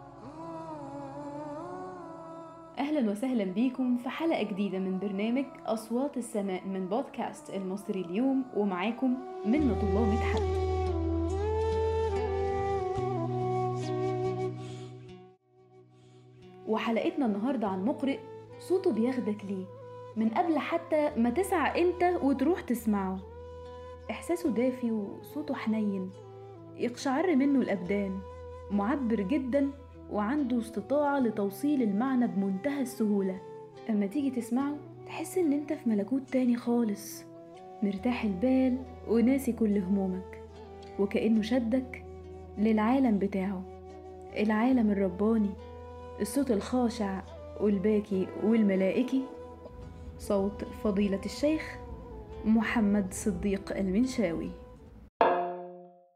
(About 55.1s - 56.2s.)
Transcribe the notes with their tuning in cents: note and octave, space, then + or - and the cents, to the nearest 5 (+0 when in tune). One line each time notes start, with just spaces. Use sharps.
F3 +45 F5 +0